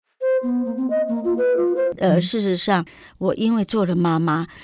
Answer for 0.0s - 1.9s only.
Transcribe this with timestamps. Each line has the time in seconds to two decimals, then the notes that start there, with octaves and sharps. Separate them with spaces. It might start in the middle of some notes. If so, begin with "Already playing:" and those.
0.21 C5
0.43 B3
0.65 A#3
0.77 C4
0.90 D#5
1.08 A#3
1.24 F4
1.38 B4
1.56 F4
1.76 C5